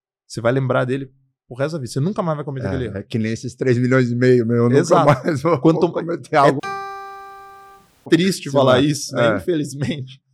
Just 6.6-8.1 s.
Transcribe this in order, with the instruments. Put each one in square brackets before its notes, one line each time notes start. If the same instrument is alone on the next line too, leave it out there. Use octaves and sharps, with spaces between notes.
[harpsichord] G4